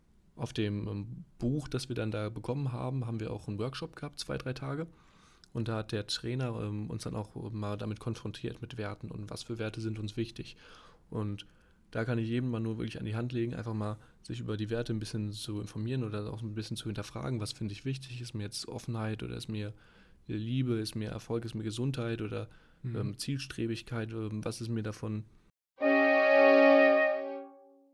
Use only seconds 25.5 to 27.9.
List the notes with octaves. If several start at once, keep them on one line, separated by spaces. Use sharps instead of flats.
C#4 G4 C#5 D#5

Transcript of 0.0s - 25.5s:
auf dem ähm, Buch, das wir dann da bekommen haben, haben wir auch einen Workshop gehabt, zwei, drei Tage. Und da hat der Trainer ähm, uns dann auch mal damit konfrontiert mit Werten und was für Werte sind uns wichtig. Und da kann ich jedem mal nur wirklich an die Hand legen, einfach mal sich über die Werte ein bisschen zu informieren oder auch ein bisschen zu hinterfragen, was finde ich wichtig, ist mir jetzt Offenheit oder ist mir Liebe, ist mir Erfolg, ist mir Gesundheit oder mhm. ähm, Zielstrebigkeit, ähm, was ist mir davon